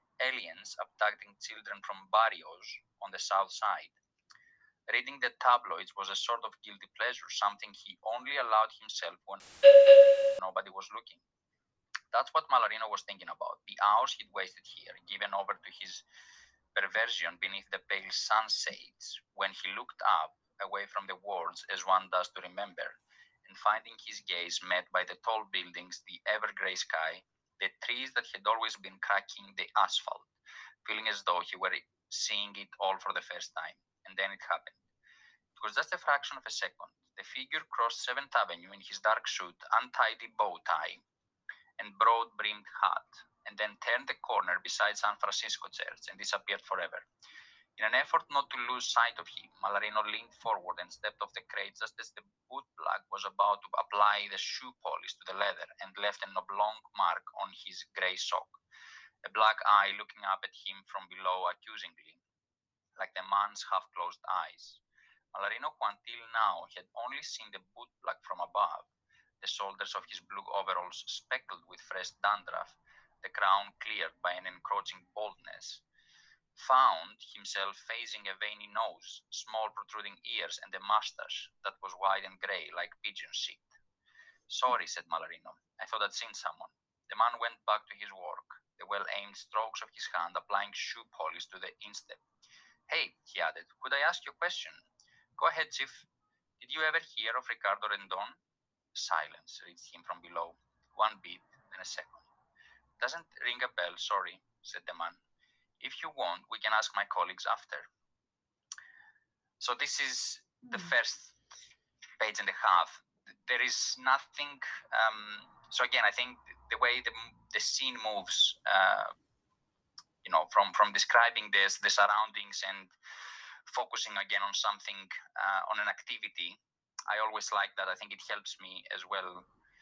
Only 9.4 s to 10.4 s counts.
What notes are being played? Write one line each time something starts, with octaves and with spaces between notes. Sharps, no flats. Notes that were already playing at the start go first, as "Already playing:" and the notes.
C#5
C#5